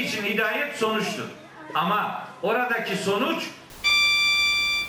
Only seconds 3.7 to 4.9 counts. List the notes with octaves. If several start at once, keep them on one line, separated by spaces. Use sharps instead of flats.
D6